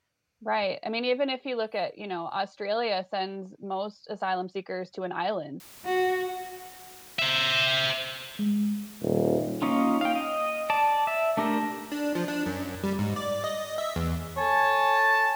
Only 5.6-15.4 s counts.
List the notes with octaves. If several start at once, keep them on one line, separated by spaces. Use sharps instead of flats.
F#4
C5 E5
G#3
D#1
A#3 C#4 D#4 F4
F5 G5
D#5
D5 A5
E5
A3 D4 G4 A#4
D4
F3
D4
F#2
G3
G#2
D5
D#5
E5
E2
A4 C#5 G#5 A5